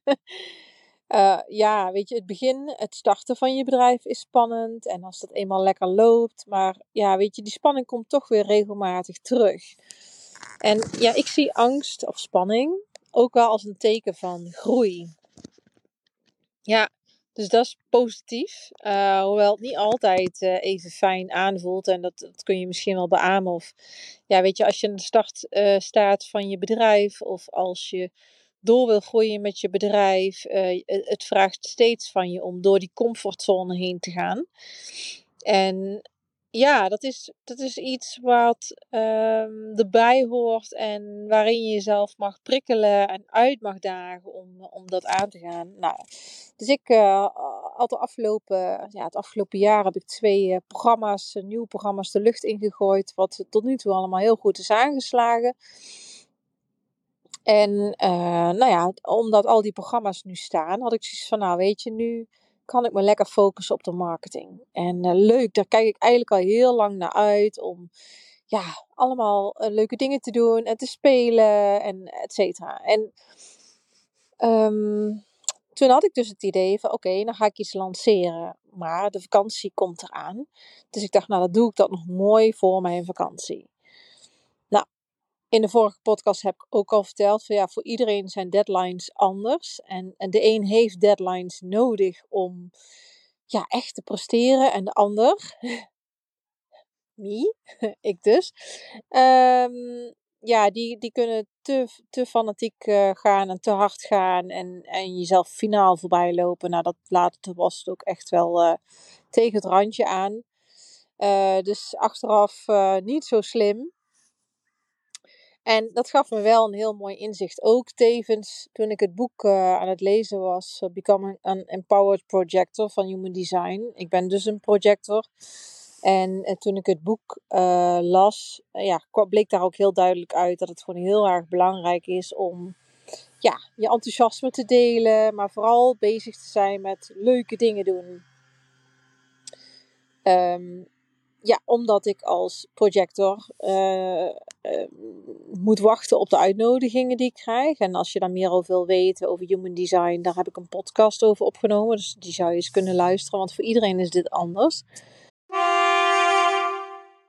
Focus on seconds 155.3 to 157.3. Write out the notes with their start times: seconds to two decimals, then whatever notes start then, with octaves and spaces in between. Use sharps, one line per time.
155.52 F4 G4